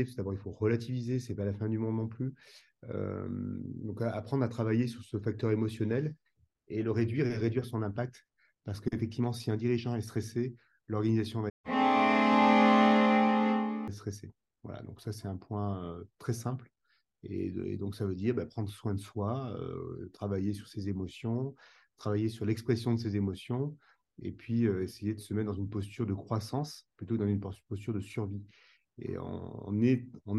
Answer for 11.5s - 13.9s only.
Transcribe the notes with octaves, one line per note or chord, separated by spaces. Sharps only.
A3 C4 D4 G#4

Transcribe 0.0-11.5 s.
parce que d'abord il faut relativiser, c'est pas la fin du monde non plus. Euh, donc apprendre à travailler sur ce facteur émotionnel et le réduire et réduire son impact parce qu'effectivement, si un dirigeant est stressé, l'organisation va